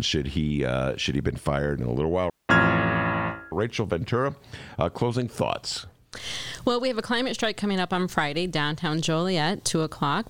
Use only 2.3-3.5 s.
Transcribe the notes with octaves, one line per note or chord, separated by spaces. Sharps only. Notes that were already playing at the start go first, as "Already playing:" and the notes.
A1 F2 F6 G#6